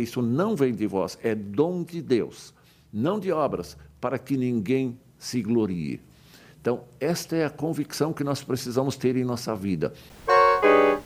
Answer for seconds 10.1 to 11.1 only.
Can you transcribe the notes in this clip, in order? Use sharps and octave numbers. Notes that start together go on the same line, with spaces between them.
F#4 A#4 C5 C#5
G3 D4 D#4 G#4 B4 C#5